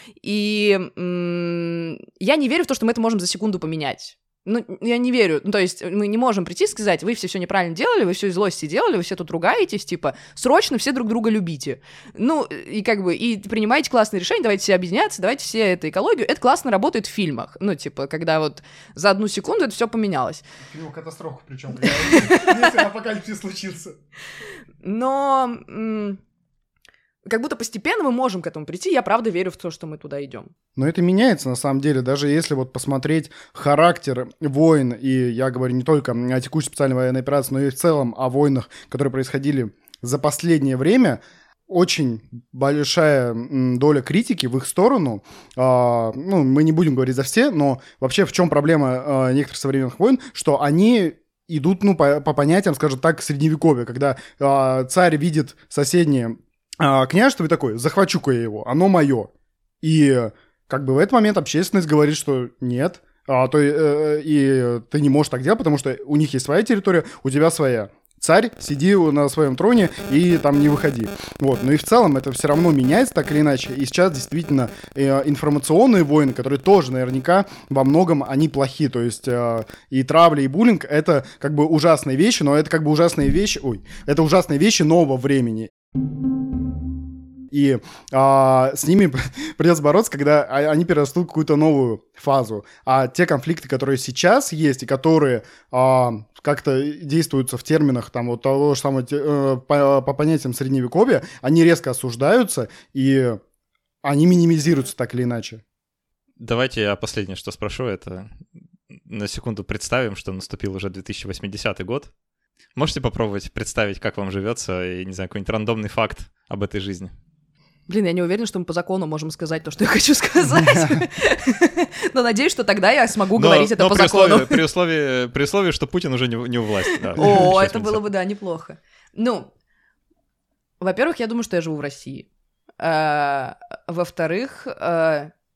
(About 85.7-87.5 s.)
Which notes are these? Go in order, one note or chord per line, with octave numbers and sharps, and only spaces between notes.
D3 C4
D3 C4
D#2 C4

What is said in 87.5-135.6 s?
И э, с ними придется бороться, когда они перерастут какую-то новую фазу. А те конфликты, которые сейчас есть и которые э, как-то действуются в терминах там вот того же самого э, по, по понятиям средневековья, они резко осуждаются и они минимизируются так или иначе. Давайте я последнее, что спрошу, это на секунду представим, что наступил уже 2080 год. Можете попробовать представить, как вам живется, и, не знаю, какой-нибудь рандомный факт об этой жизни? Блин, я не уверена, что мы по закону можем сказать то, что я хочу сказать. Но надеюсь, что тогда я смогу говорить это по закону. При условии, при условии, что Путин уже не у власти. О, это было бы, да, неплохо. Ну, во-первых, я думаю, что я живу в России. Э, во-вторых, э,